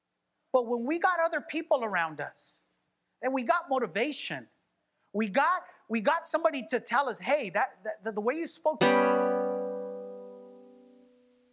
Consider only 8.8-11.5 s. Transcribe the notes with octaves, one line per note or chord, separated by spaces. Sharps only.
G3 B3 C#4 G4